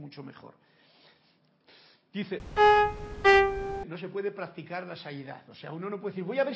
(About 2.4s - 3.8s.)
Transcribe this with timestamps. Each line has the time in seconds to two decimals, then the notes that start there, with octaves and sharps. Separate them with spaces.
2.58 G#4
3.25 G4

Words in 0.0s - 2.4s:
mucho mejor. Dice,